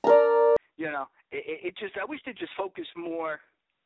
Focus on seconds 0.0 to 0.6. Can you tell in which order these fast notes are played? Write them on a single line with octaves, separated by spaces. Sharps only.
A#5 A#4 D5